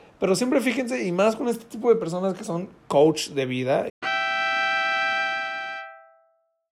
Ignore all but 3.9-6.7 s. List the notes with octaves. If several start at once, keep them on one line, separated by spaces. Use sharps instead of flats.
E5 G5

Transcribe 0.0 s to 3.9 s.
Pero siempre fíjense, y más con este tipo de personas que son coach de vida,